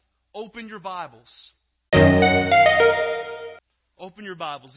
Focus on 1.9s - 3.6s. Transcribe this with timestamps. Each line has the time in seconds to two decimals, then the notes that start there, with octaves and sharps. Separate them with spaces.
1.93 F#2 D#3 F#3 D#5
2.22 F#5
2.52 F5
2.66 D#5
2.80 A#4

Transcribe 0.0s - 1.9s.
open your Bibles.